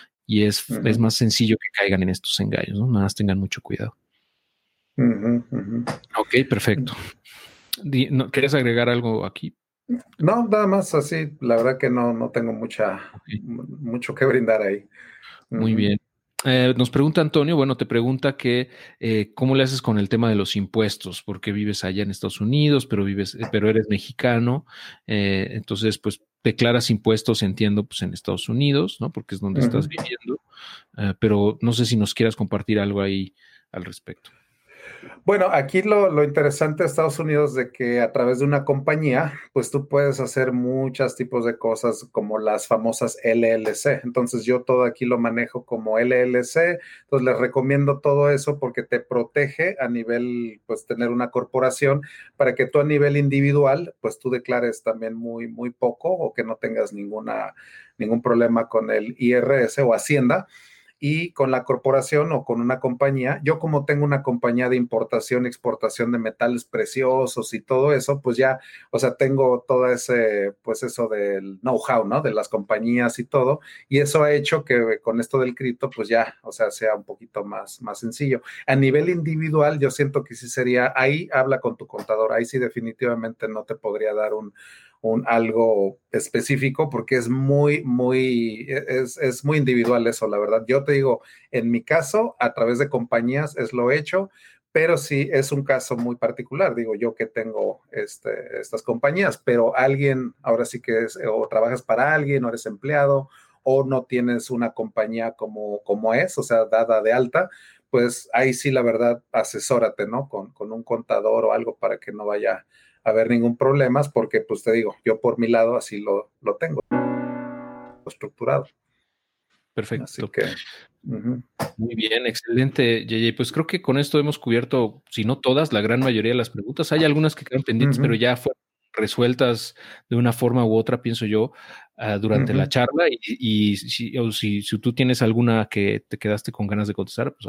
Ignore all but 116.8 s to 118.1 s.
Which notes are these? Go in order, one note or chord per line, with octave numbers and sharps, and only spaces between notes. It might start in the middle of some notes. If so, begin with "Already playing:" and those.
B2 B3 C#4 D4